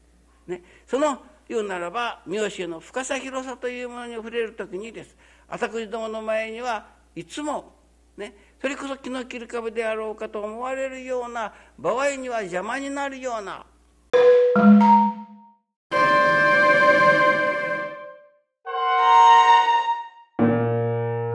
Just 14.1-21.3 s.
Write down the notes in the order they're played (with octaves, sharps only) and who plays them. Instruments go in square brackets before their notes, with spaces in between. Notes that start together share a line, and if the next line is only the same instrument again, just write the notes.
[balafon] B4
G#3
A#5
[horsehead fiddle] C5 D5
[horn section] A#4 C5 F#5
[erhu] A#5
[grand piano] A#2